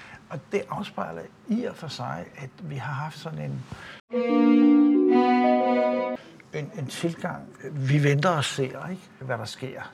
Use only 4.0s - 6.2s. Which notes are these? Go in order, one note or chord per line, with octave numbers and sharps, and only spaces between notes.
A#3 B4
D4
D4
D4
D4
F#4
B3 F#5
F#5
D#5
B3 C5
D#5
C5